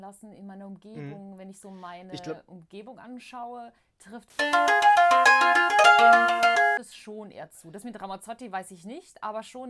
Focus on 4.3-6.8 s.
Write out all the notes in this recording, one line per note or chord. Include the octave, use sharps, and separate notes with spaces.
D4
F4
G#4
G#4
F4
C4
C4 G#5
F4
F4
G#4
D#5
G#4 F5
A#3
F4
A#3
F4
G#4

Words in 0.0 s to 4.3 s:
lassen in meiner Umgebung. Mhm. Wenn ich so meine ich glaub, Umgebung anschaue, trifft